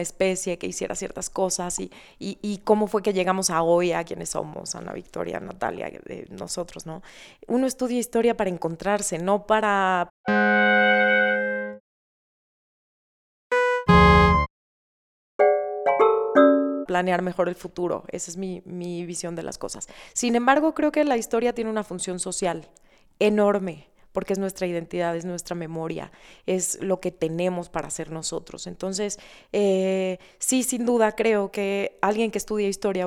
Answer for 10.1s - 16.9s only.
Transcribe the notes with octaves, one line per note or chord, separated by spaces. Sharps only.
G#3 C5 F#5
B4
F1 D2 F3 G#4 C6
G#4 C5 D5 F#5 G5
C#5 F5 G#5 A#5 C6
G4 A4 A#4 A5 C6 E6
C#4 F#4 D5 D#6 E6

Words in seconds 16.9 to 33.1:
planear mejor el futuro. Esa es mi, mi visión de las cosas. Sin embargo, creo que la historia tiene una función social enorme porque es nuestra identidad, es nuestra memoria, es lo que tenemos para ser nosotros. Entonces, eh, sí, sin duda creo que alguien que estudia historia